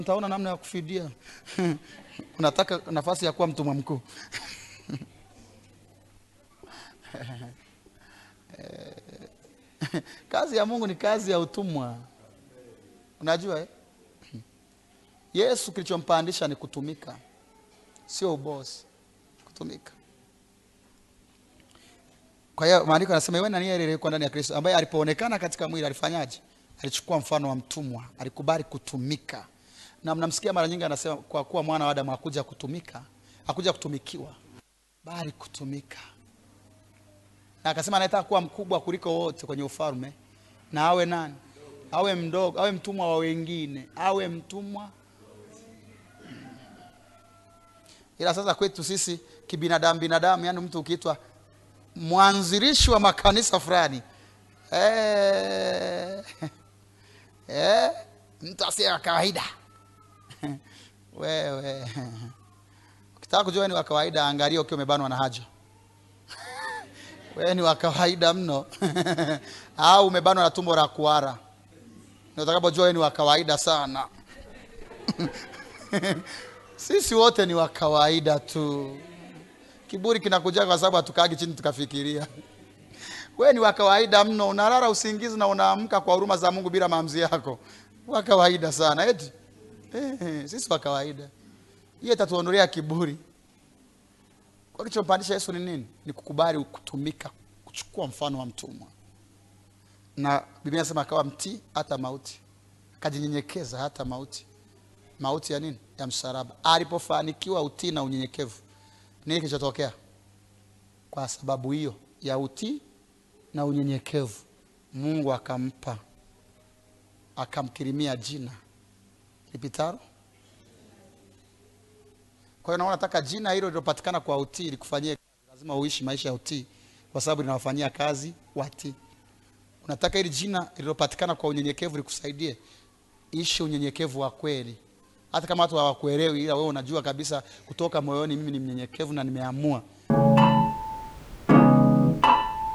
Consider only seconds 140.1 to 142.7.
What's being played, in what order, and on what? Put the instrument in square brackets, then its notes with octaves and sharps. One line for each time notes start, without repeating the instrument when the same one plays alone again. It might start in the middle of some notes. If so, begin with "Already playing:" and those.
Already playing: [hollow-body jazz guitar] C#3 E3 A3
A5 B5
C#3 E3 G#3 B3 D#4
A5 B5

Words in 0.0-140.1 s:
nitaona namna ya kufidia. Unataka nafasi ya kuwa mtumwa mkuu kazi ya Mungu ni kazi ya utumwa, unajua eh? Yesu kilichompandisha ni kutumika, sio ubosi, kutumika. Kwa hiyo maandiko yanasema iwe na nia ndani ya Kristo, ambaye alipoonekana katika mwili alifanyaje? Alichukua mfano wa mtumwa, alikubali kutumika. Na mnamsikia mara nyingi anasema, kwa kuwa mwana wa Adamu hakuja kutumika, hakuja kutumikiwa, bali kutumika. Na akasema anataka kuwa mkubwa kuliko wote kwenye ufalme, na awe nani? Awe mdogo, awe mtumwa wa wengine, awe mtumwa ila sasa kwetu sisi kibinadamu binadamu, yani mtu ukiitwa mwanzilishi wa makanisa fulani. Eh, eh, mtu asiye wa kawaida. Wewe. Ukitaka kujua ni wa kawaida, angalia ukiwa umebanwa na haja. Wewe ni wa kawaida mno. Au umebanwa na tumbo la kuara, ndio utakapojua wewe ni wa kawaida sana sisi wote ni wa kawaida tu. Kiburi kinakuja kwa sababu hatukaagi chini tukafikiria. We ni wa kawaida mno, unalala usingizi na unaamka kwa huruma za Mungu bila maamuzi yako. Wa kawaida sana eti. Eh, sisi wa kawaida. Hiyo itatuondolea kiburi. Kwa kilichompandisha Yesu ni nini? Ni kukubali kutumika, kuchukua mfano wa mtumwa. Na Biblia inasema akawa mtii hata mauti, akajinyenyekeza hata mauti mauti ya nini? Ya msalaba. Alipofanikiwa utii na unyenyekevu, nini kilichotokea? Kwa sababu hiyo ya utii na unyenyekevu, Mungu akampa akamkirimia jina lipitalo. Kwa hiyo naona nataka jina hilo lilopatikana kwa utii likufanyie lazima uishi maisha ya utii, kwa sababu linawafanyia kazi watii. Unataka hili jina lililopatikana kwa unyenyekevu likusaidie, ishi unyenyekevu wa kweli hata kama watu hawakuelewi, ila wewe unajua kabisa kutoka moyoni, mimi ni mnyenyekevu na nimeamua,